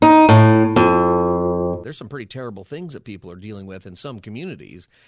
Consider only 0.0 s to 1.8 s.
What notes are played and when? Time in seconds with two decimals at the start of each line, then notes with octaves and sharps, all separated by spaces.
0.02 D#4
0.29 A2
0.76 F2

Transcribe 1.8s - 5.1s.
There's some pretty terrible things that people are dealing with in some communities